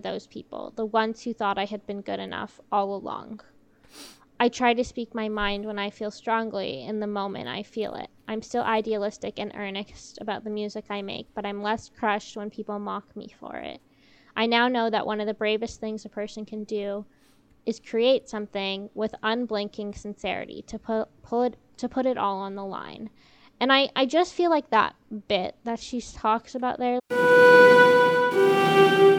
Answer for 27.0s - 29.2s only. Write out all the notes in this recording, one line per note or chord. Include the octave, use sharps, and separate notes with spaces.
B4
G4